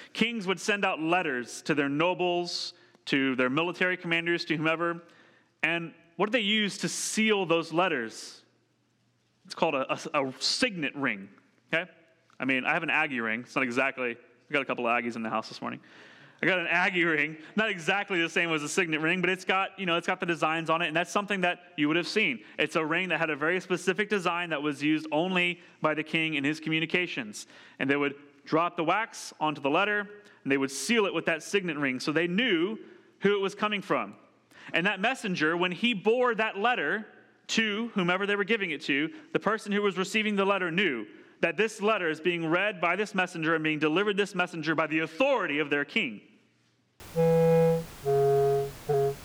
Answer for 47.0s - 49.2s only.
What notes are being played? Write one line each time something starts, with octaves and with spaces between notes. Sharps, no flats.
E3
C#3
D3
C#3